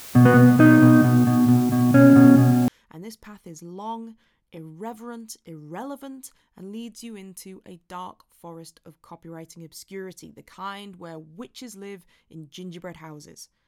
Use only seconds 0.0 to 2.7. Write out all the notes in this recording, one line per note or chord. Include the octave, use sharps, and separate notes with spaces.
B2
B3
B2
B2 D#4
B2
B2
B2
B2
B2
B2 C#4
B2
B2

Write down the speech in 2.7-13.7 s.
And this path is long, irreverent, irrelevant, and leads you into a dark forest of copywriting obscurity, the kind where witches live in gingerbread houses.